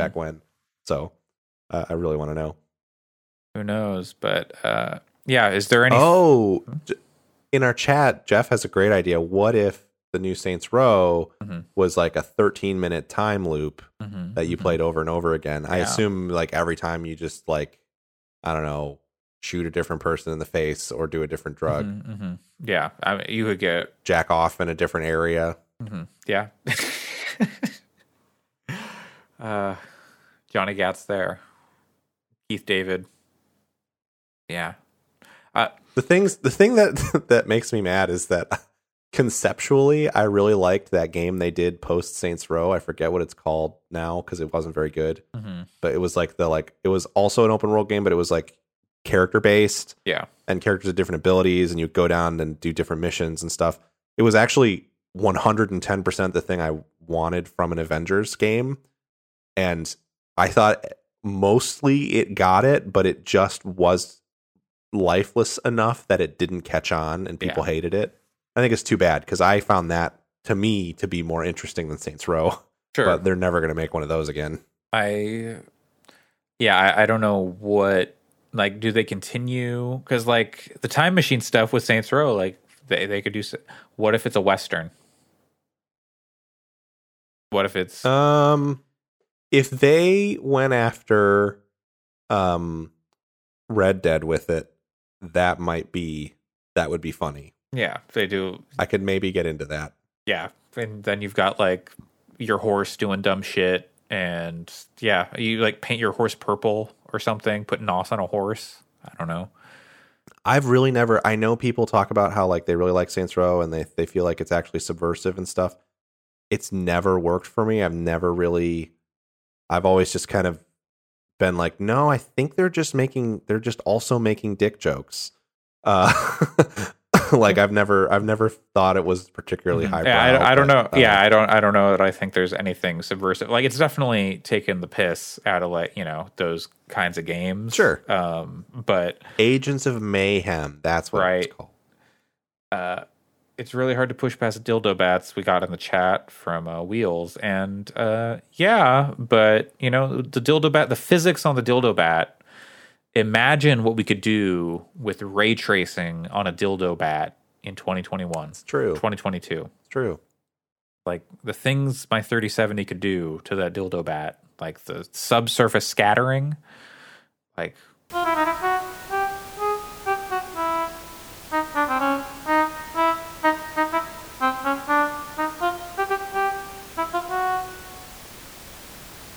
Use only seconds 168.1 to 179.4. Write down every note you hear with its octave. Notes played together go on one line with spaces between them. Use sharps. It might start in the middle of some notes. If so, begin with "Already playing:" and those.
F4
E4
D#4
E4
F#4
G4
G#4
G4
F#4
E4
D#4
D4
C4
C#4
D#4
E4
D#4
D#4
E4
C4
C#4
D4
D#4
F4
G4
G4
G4
E4
F4
F#4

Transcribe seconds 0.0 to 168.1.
back when. So uh, I really want to know. Who knows? But uh, yeah, is there any? Oh, in our chat, Jeff has a great idea. What if the new Saints Row Mhm. was like a 13 minute time loop Mhm, that you mhm. played over and over again? I assume like every time you just like I don't know, shoot a different person in the face or do a different drug, Mhm, mhm. Yeah, I mean, you could get jack off in a different area. Mhm. Yeah. uh, Johnny Gat's there. Keith David. Yeah. The things the thing that that makes me mad is that conceptually I really liked that game they did post Saints Row. I forget what it's called now because it wasn't very good. hmm But it was like the like it was also an open world game, but it was like character based Yeah. and characters with different abilities and you go down and do different missions and stuff. It was actually 110% the thing I wanted from an Avengers game. And I thought mostly it got it, but it just was lifeless enough that it didn't catch on and people Yeah. hated it. I think it's too bad because I found that to me to be more interesting than Saints Row, Sure. but they're never going to make one of those again. I, yeah, I, I don't know what, like, do they continue? Because, like, the time machine stuff with Saints Row, like, they, they could do, what if it's a Western? What if it's, Um, if they went after um Red Dead with it, that might be that would be funny. Yeah, they do, I could maybe get into that. yeah. And then you've got, like, your horse doing dumb shit. And yeah, you like paint your horse purple or something, put NOS on a horse. I don't know. I've really never. I know people talk about how like they really like Saints Row and they they feel like it's actually subversive and stuff. It's never worked for me. I've never really. I've always just kind of been like, no, I think they're just making. They're just also making dick jokes. Uh, like I've never, I've never thought it was particularly high. Mm-hmm. Yeah, I, I don't know. yeah, I don't. I don't know that I think there's anything subversive. Like it's definitely taken the piss out of like you know those kinds of games. Sure. Um, but Agents of Mayhem. That's what Right. it's called. uh, it's really hard to push past dildo bats we got in the chat from uh, Wheels, and uh, yeah, but you know the dildo bat, the physics on the dildo bat. Imagine what we could do with ray tracing on a dildo bat in 2021, It's true. 2022. It's true. like the things my 3070 could do to that dildo bat, like the subsurface scattering, like